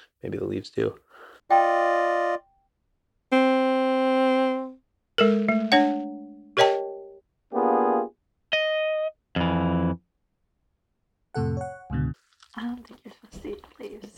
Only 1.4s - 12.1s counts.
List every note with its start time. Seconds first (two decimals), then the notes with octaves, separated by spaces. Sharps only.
1.50 F4 D5 D#5 G5
3.33 C4
5.18 G#3 A4 A#4
5.49 A3
5.72 D4 C#5 F#5
6.57 G4 A#4 C#5 D#5 G5 A5
7.53 A#3 B3 D4 F4 G4 G#4
8.53 D#5
9.36 F2 E3
11.34 F2 A2 C3 A4 F#5
11.57 C#5 F#5
11.90 C#2 G#2 B2 D3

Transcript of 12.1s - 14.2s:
I don't think you're supposed to eat the leaves.